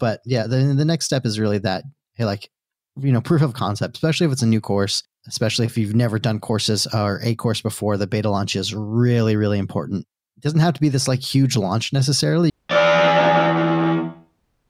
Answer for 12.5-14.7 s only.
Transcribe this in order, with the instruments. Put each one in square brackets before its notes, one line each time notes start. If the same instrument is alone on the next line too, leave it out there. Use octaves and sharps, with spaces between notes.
[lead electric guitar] E2 D5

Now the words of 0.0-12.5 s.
But yeah, the, the next step is really that, hey, like, you know, proof of concept, especially if it's a new course, especially if you've never done courses or a course before, the beta launch is really, really important. It doesn't have to be this like huge launch necessarily.